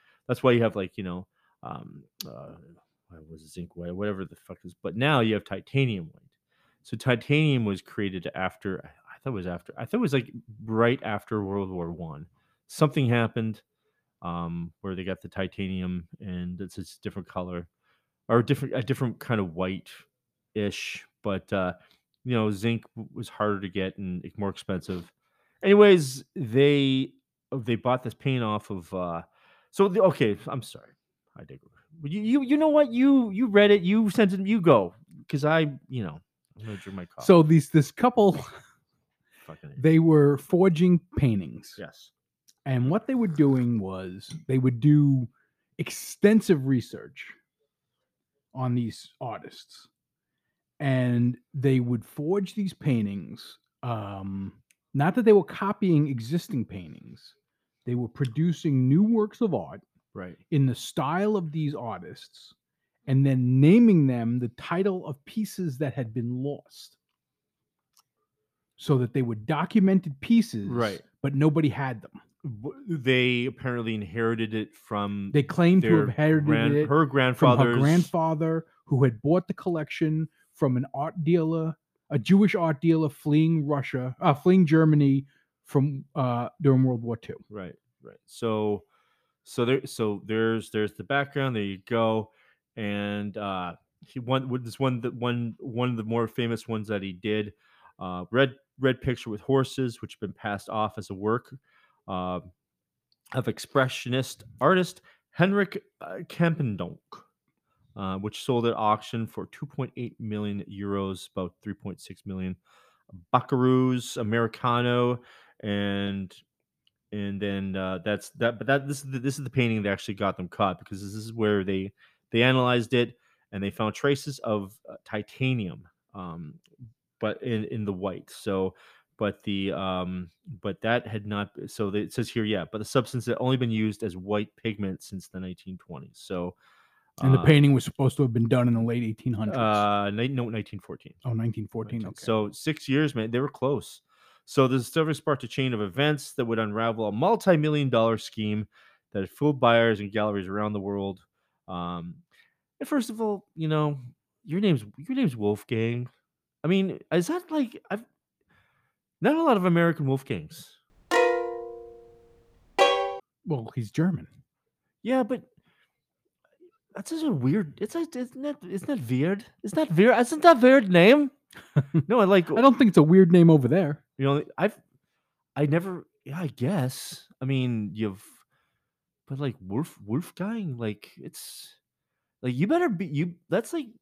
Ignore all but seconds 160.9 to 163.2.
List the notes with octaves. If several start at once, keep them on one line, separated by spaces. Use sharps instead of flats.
F4 A#4 B4
G4 B4 C#5 G5